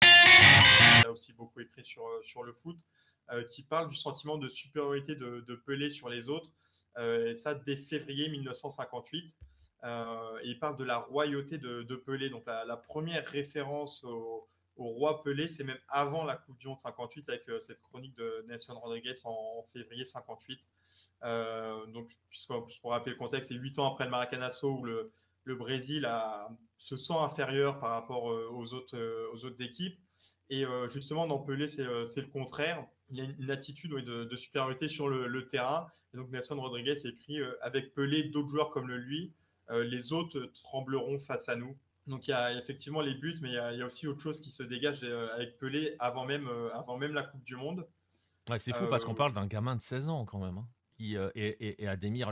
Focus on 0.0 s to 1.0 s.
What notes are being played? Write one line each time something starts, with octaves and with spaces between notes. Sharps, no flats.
F4
F4 F#4
G2 C#3
C5 B5
A#2 D3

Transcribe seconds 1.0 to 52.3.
a aussi beaucoup écrit sur, sur le foot, qui parle du sentiment de supériorité de, de Pelé sur les autres, et ça dès février 1958. Euh, et il parle de la royauté de, de Pelé. Donc la première référence au, au roi Pelé, c'est même avant la Coupe du Monde 58 avec euh, cette chronique de Nelson Rodriguez en, février 58. Euh, donc, pour rappeler le contexte, c'est huit ans après le Maracanazo où le, le Brésil a, se sent inférieur par rapport euh, aux, autres, euh, aux autres équipes. Et justement, dans Pelé, c'est le contraire. Il y a une, attitude de, supériorité sur le, terrain. Et donc, Nelson Rodriguez écrit Avec Pelé, d'autres joueurs comme lui, les autres trembleront face à nous. Donc il y a effectivement les buts, mais il y a, il y a aussi autre chose qui se dégage euh, avec Pelé avant même, euh, avant même la Coupe du Monde. Ouais, c'est fou Euh, parce qu'on parle d'un gamin de 16 ans quand même. hein, qui, et, et- et Ademir